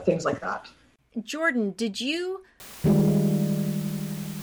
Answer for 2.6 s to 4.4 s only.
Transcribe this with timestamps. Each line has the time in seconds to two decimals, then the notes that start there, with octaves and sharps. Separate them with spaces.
2.84 D#3 G3 G#3 F4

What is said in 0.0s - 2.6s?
things like that. Jordan, did you